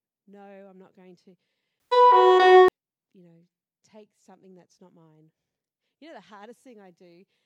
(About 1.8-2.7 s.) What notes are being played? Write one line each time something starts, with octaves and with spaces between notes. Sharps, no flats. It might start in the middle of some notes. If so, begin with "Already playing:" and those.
B4
F#4
F#4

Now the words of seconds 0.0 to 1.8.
No, I'm not going to,